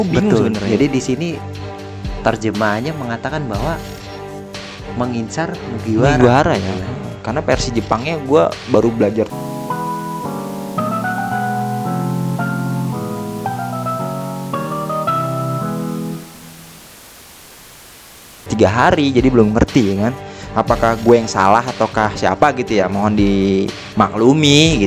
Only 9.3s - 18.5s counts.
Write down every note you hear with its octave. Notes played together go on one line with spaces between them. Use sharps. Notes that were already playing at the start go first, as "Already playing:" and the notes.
Already playing: C#3 E3 G#3 B3
E3 G#3 B3 B4
D3 G3 A#3 C#4
A#2 F#3 A3 C4 D#5
E5
F#5
G5
B2 G#3 B3 F#5
C3 F3 A3 C#4
C3 F3 A3 C#4 F5
A2 E3 G#3 B3
B2 F#3 B3 G5
F5
E5
E5
C#3 F#3 A#3 C#4
D#3 G3 A#3 C#5
D5
D#5
C3 E3 G3 E5
E3 G#3 B3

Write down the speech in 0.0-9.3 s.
Gue bingung sebenarnya. Jadi di sini terjemahannya mengatakan bahwa mengincar Mugiwara. Mugiwara ya karena versi Jepangnya gue baru belajar